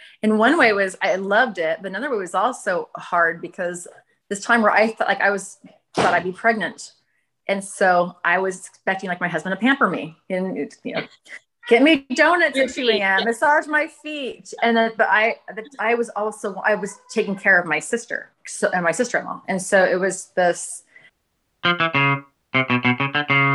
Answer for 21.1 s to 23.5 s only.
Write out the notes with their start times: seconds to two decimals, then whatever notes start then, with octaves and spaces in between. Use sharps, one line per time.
21.65 F3
21.80 E3
21.95 C#3
22.55 C3
22.70 B2
22.85 B2
23.00 C#3
23.15 D3
23.30 C#3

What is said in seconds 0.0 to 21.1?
in one way was i loved it but another way was also hard because this time where i thought like i was thought i'd be pregnant and so i was expecting like my husband to pamper me and you know get me donuts at 2 a.m., massage my feet. And then, but I, I was also, I was taking care of my sister so, and my sister-in-law. And so it was this